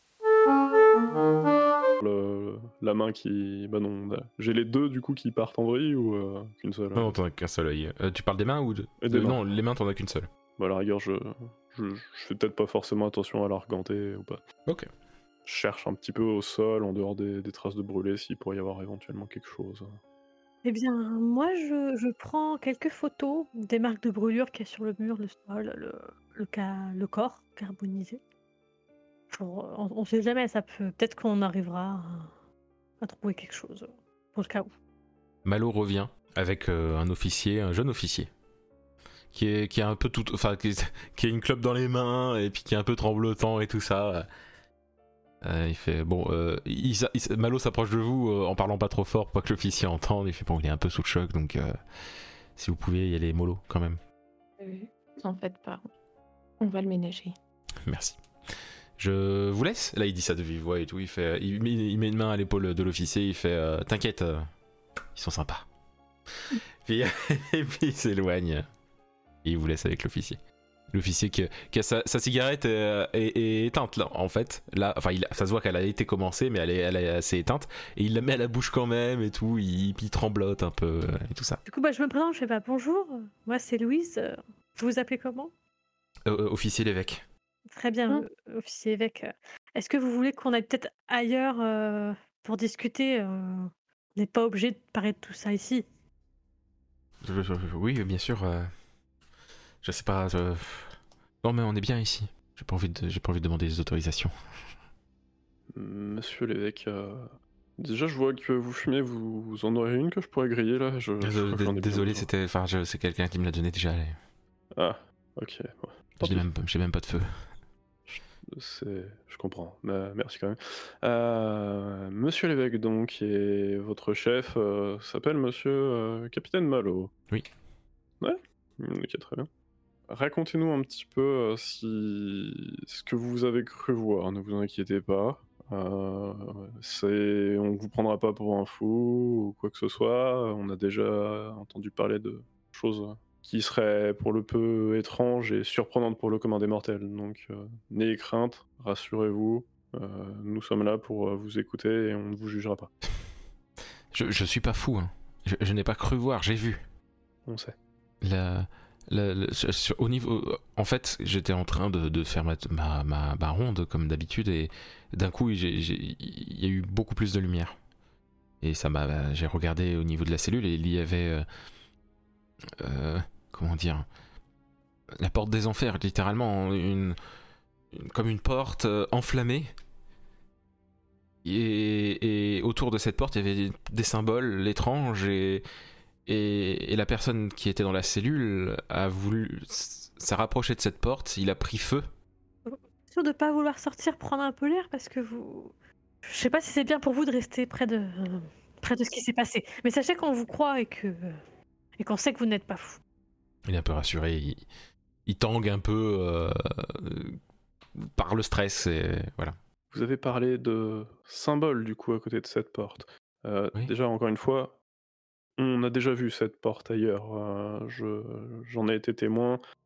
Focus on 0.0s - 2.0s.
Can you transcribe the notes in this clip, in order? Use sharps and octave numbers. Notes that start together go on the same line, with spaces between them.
A4
C#4
A4
A#3
D#3
D4
C5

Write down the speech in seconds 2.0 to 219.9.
le, la main qui. Bah non, j'ai les deux du coup qui partent en vrille ou euh, qu'une seule? Non, t'en as qu'un seul œil. Euh, tu parles des mains ou de... Des Euh, mains. Non, les mains, t'en as qu'une seule. Bah à la rigueur, je, je, je fais peut-être pas forcément attention à la reganter ou pas. Ok. Je cherche un petit peu au sol, en dehors des, des traces de brûlé, s'il pourrait y avoir éventuellement quelque chose. Eh bien, moi, je, prends quelques photos des marques de brûlure qu'il y a sur le mur, le sol, le, corps carbonisé. On, on sait jamais, ça peut. Peut-être qu'on arrivera à, trouver quelque chose pour le cas où. Malo revient avec euh, un officier, un jeune officier, qui est, un peu tout, enfin, qui, qui a une clope dans les mains et puis qui est un peu tremblotant et tout ça. Euh, il fait bon, euh, il il Malo s'approche de vous euh, en parlant pas trop fort pour pas que l'officier entende. Il fait bon, il est un peu sous le choc, donc si vous pouvez y aller mollo quand même. T'en faites pas. On va le ménager. Merci. Je vous laisse. Là, il dit ça de vive voix et tout. Il fait, il, met- il met une main à l'épaule de l'officier. Il fait, t'inquiète, ils sont sympas. puis, et puis il s'éloigne. Et il vous laisse avec l'officier. L'officier qui, qui a sa, sa cigarette euh, est, est éteinte là, en fait. Là, enfin, il, ça se voit qu'elle a été commencée, mais elle est, elle est assez éteinte. Et il la met à la bouche quand même et tout. Il, puis il tremblote un peu euh, et tout ça. Du coup, bah, je me présente, je fais pas bonjour. Moi, c'est Louise. Vous vous appelez comment? Euh, officier l'évêque. Très bien, Hum. euh, officier évêque. Est-ce que vous voulez qu'on aille peut-être ailleurs euh, pour discuter euh, On n'est pas obligé de parler de tout ça ici. Oui, bien sûr. Je sais pas. je- Non, mais on est bien ici. J'ai pas envie de, j'ai pas envie de demander des autorisations. Monsieur l'évêque, euh, déjà je vois que vous fumez, vous, vous en aurez une que je pourrais griller là je, je Désolé, c'était, enfin, c'est quelqu'un qui me l'a donné déjà. allez. Ah, ok. J'ai même, j'ai même pas de feu. Je comprends. Mais merci quand même. Euh, monsieur l'évêque donc et votre chef euh, s'appelle Monsieur Capitaine Malo. Oui. Ouais. Mm, Ok, très bien. Racontez-nous un petit peu euh, si ce que vous avez cru voir. Ne vous inquiétez pas. Euh, c'est, on vous prendra pas pour un fou ou quoi que ce soit. On a déjà entendu parler de choses qui seraient pour le peu étranges et surprenantes pour le commun des mortels. Donc, euh, n'ayez crainte, rassurez-vous. euh, nous sommes là pour vous écouter et on ne vous jugera pas. Je, je suis pas fou. hein. Je, je n'ai pas cru voir. J'ai vu. On sait. La, au niveau, en fait, j'étais en train de, faire ma, ma, ronde comme d'habitude et d'un coup, il y a eu beaucoup plus de lumière. Et ça m'a, j'ai regardé au niveau de la cellule et il y avait, euh, euh, comment dire, la porte des enfers, littéralement, comme une porte euh, enflammée. Et, et autour de cette porte, il y avait des symboles étranges et, et, et la personne qui était dans la cellule a voulu s'est rapproché de cette porte, il a pris feu. Sûr de pas vouloir sortir, prendre un peu l'air parce que vous. Je sais pas si c'est bien pour vous de rester près de près de ce qui s'est passé. Mais sachez qu'on vous croit et que et qu'on sait que vous n'êtes pas fou. Il est un peu rassuré, il, il tangue un peu euh, par le stress et voilà. Vous avez parlé de symboles du coup à côté de cette porte. Euh, Oui. Déjà, encore une fois, on a déjà vu cette porte ailleurs. Euh, je, j'en ai été témoin.